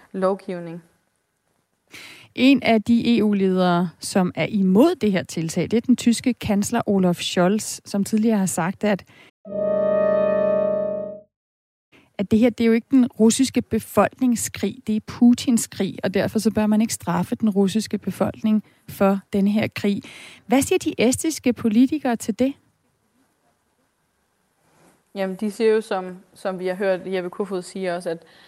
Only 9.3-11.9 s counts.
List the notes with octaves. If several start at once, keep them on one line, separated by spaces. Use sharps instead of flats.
F#1 G3 A3 D5 D#5